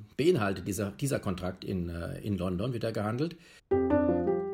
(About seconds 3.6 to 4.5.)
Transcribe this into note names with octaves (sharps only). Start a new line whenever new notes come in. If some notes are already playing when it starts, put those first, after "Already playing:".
F2 G4
F2 D4
F3
G3 G4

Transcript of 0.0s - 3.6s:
beinhaltet, dieser, dieser Kontrakt in, äh, in London wird er gehandelt,